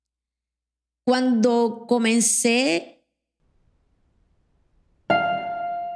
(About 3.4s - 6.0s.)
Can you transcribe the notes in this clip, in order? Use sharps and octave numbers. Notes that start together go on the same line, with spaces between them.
F5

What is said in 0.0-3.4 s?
Cuando comencé